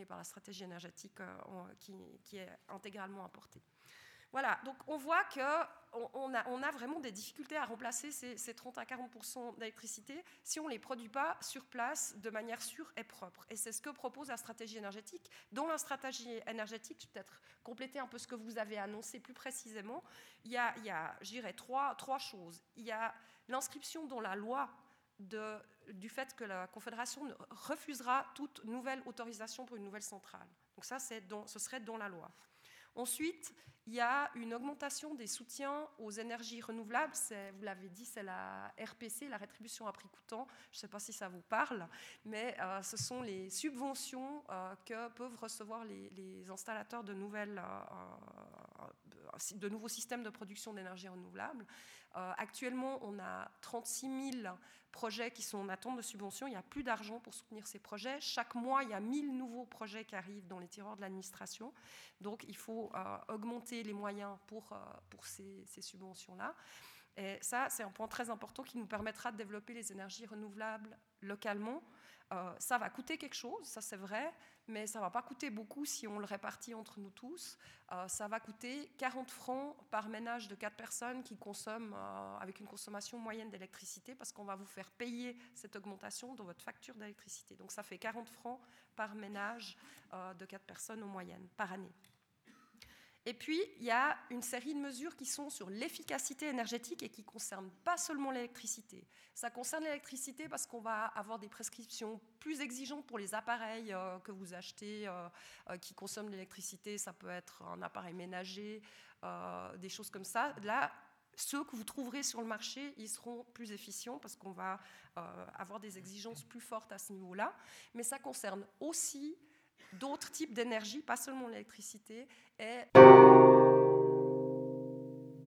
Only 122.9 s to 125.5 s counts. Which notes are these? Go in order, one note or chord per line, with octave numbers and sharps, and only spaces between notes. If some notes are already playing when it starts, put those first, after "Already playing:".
C3 D#3 F#4 G4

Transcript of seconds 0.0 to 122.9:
par la stratégie énergétique euh, qui, est intégralement importé. Voilà, donc on voit qu'on on a, vraiment des difficultés à remplacer ces, 30 à 40% d'électricité si on ne les produit pas sur place de manière sûre et propre. Et c'est ce que propose la stratégie énergétique. Dans la stratégie énergétique, je vais peut-être compléter un peu ce que vous avez annoncé plus précisément, il y a, il je dirais, trois, choses. Il y a l'inscription dans la loi du fait que la Confédération refusera toute nouvelle autorisation pour une nouvelle centrale. Donc ça, ce serait dans la loi. Ensuite, il y a une augmentation des soutiens aux énergies renouvelables. Vous l'avez dit, c'est la RPC, la rétribution à prix coûtant. Je ne sais pas si ça vous parle, mais euh, ce sont les subventions euh, que peuvent recevoir les, installateurs de, nouvelles, euh, de nouveaux systèmes de production d'énergie renouvelable. actuellement, on a 36 000 projets qui sont en attente de subventions. Il n'y a plus d'argent pour soutenir ces projets. Chaque mois, il y a 1000 nouveaux projets qui arrivent dans les tiroirs de l'administration. Donc, il faut augmenter les moyens pour, euh, pour ces, subventions-là. Et ça, c'est un point très important qui nous permettra de développer les énergies renouvelables localement. Euh, ça va coûter quelque chose, ça c'est vrai, mais ça ne va pas coûter beaucoup si on le répartit entre nous tous. Euh, ça va coûter 40 francs par ménage de 4 personnes qui consomment avec une consommation moyenne d'électricité parce qu'on va vous faire payer cette augmentation dans votre facture d'électricité. Donc ça fait 40 francs par ménage de 4 personnes en moyenne par année. Et puis, il y a une série de mesures qui sont sur l'efficacité énergétique et qui ne concernent pas seulement l'électricité. Ça concerne l'électricité parce qu'on va avoir des prescriptions plus exigeantes pour les appareils euh, que vous achetez euh, euh, qui consomment l'électricité. Ça peut être un appareil ménager, des choses comme ça. Là, ceux que vous trouverez sur le marché, ils seront plus efficients parce qu'on va avoir des exigences plus fortes à ce niveau-là. Mais ça concerne aussi d'autres types d'énergie, pas seulement l'électricité, et